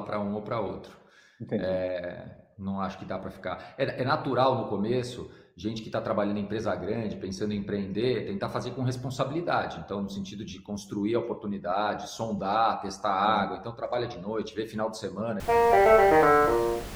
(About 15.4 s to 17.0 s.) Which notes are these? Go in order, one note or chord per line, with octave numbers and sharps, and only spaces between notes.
A#3
G3
A3
G3
D#3
D3
A#2